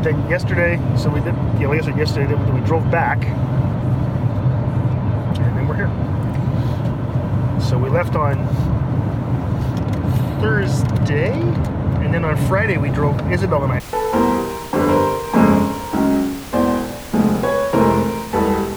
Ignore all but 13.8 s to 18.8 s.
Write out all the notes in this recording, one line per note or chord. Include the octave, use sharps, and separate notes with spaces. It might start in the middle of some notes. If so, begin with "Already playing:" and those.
A4 B4
E2 B2 G3 A#4 C5
G1 F2 D3 G3 C5
B4
A#4 C5
G1 F2 C#3 F3 G#3
C#2 C#3 F#3
E1 E2 B2 C5 D5
E1 D2 C3 F3 G#3
B4 C#5
F1 F2 C3 E3 G#3 A#4 C5
E1 E2 B2 G3 A4 B4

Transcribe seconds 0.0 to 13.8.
then yesterday, so we did, yeah, like I said, yesterday then we drove back, and then we're here. So we left on Thursday, and then on Friday we drove. Isabel and I